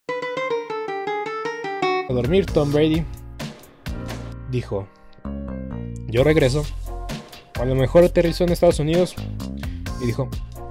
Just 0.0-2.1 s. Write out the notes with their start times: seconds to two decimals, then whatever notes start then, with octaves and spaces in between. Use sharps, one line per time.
0.09 B4
0.22 B4
0.37 C5
0.50 A#4
0.70 A4
0.88 G4
1.07 G#4
1.26 A4
1.45 A#4
1.64 G4
1.82 F#4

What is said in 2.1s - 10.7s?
a dormir, Tom Brady dijo, yo regreso. A lo mejor aterrizó en Estados Unidos y dijo,